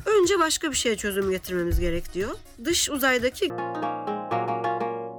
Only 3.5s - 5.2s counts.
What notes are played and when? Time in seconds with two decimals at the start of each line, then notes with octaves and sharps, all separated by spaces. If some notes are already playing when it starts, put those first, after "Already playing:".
Already playing: A#2 F3
3.58 C#4 F4
3.75 D#4
3.82 A#3 C#4
4.07 G#3 C4
4.31 A#2 F#3 A#3 C#4
4.48 A#3 C#4
4.64 C#4 F4
4.80 A#3 C#4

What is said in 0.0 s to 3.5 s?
önce başka bir şeye çözüm getirmemiz gerek diyor. Dış uzaydaki